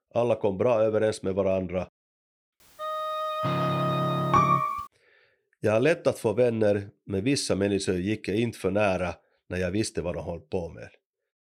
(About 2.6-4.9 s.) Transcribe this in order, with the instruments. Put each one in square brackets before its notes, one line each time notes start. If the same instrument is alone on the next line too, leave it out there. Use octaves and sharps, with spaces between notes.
[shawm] D#5
[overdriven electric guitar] C#3 F3
[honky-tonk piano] C#6 D6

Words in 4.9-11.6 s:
Jag har lätt att få vänner, men vissa människor gick jag inte för nära när jag visste vad de höll på med.